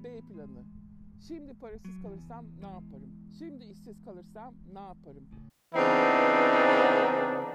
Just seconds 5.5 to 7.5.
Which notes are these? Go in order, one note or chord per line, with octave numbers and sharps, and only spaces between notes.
C#3 E3 B3 C4 D4 D#4